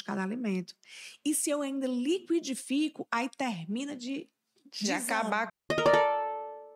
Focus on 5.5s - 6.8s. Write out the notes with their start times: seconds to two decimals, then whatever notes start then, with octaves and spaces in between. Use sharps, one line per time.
5.70 D#5
5.78 A#4
5.86 D5
5.93 A4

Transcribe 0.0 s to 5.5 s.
cada alimento. E se eu ainda liquidifico, aí termina de, de acabar